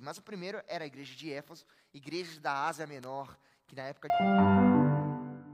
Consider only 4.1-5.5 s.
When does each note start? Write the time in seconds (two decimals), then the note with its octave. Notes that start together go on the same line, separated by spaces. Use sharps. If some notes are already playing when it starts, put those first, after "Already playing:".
Already playing: F5
4.20 G3
4.38 G2
4.56 B3
4.74 D3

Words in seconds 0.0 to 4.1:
Mas o primeiro era a igreja de Éfeso, igrejas da Ásia Menor, que na época